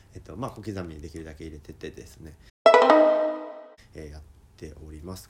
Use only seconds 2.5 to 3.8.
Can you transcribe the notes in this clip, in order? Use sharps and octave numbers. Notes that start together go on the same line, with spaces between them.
E5
B4
C4
D#4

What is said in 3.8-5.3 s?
えー、やっております。